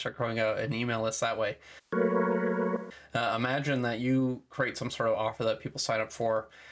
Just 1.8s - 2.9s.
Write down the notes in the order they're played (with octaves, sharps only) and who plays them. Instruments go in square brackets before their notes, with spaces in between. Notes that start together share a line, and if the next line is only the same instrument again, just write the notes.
[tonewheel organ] F#3 A3 A#3 A#4 B4 C#5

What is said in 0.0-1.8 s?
Start growing a, an email list that way.